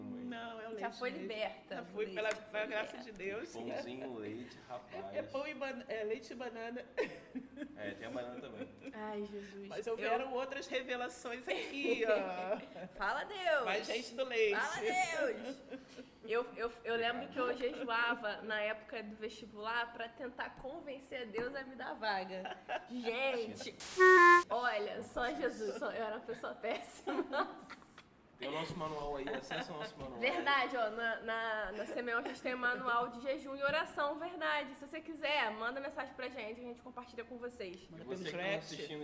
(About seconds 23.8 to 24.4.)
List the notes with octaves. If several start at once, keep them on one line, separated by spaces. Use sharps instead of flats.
F#4
F4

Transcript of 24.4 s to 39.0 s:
olha, só Jesus. Só, eu era uma pessoa péssima. Tem o nosso manual aí, acessa o nosso manual. Verdade, ó, na, na, na CMO a gente tem o manual de jejum e oração, verdade. Se você quiser, manda mensagem pra gente, a gente compartilha com vocês. E você que está assistindo